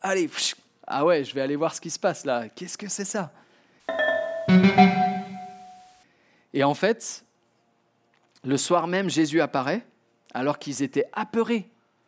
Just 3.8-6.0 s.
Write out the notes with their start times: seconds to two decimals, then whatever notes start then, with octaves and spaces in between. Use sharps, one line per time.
3.89 E5
3.99 D#5
4.08 E5
4.49 F#3
4.63 G3
4.78 G3 F#5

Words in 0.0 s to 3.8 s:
Allez, ah ouais, je vais aller voir ce qui se passe là. Qu'est-ce que c'est ça?